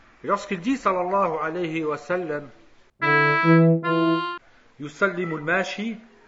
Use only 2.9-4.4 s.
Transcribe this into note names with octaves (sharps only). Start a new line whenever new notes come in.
D3 E4
E3
E3 F4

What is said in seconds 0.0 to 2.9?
Et lorsqu'il dit sallallahu alayhi wa sallam